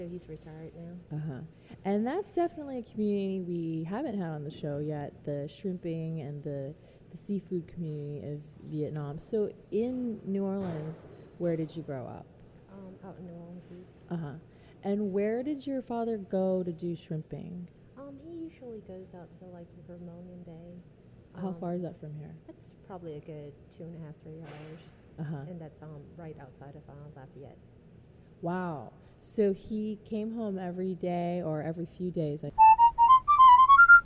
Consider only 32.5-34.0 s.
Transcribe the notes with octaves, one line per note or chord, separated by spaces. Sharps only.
A5
A#5
A#5
C6
D6
C6
B5
C6
C#6
F6
F6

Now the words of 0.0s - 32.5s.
to. He's retired now. Uh huh. And that's definitely a community we haven't had on the show yet. The shrimping and the the seafood community of Vietnam. So in New Orleans, where did you grow up? Um, out in New Orleans Uh huh. And where did your father go to do shrimping? Um, he usually goes out to like Vermilion Bay. How Um, far is that from here? That's probably a good two and a half, three hours. Uh huh. and that's um, right outside of uh, Lafayette. Wow. So he came home every day or every few days, I